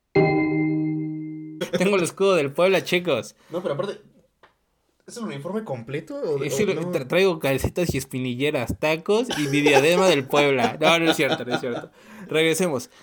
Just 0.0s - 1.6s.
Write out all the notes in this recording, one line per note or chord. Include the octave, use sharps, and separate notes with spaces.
D#3 D#4 G4 C7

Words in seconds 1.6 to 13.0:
tengo el escudo del Puebla, chicos. No, pero aparte. ¿Es el uniforme completo? O, Es o decir, no? tra- traigo calcetas y espinilleras, tacos y mi diadema del Puebla. No, no es cierto, no es cierto. Regresemos.